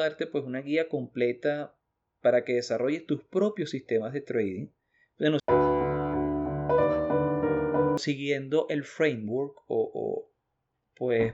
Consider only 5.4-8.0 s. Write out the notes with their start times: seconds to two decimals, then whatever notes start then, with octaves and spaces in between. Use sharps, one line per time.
5.48 D2 B4
5.81 D3
6.13 D2
6.46 D3
6.69 B4
6.78 D#2 D5
7.10 D3 B4
7.42 D#2 A#4
7.74 D3 B4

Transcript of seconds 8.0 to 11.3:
siguiendo el framework o, o pues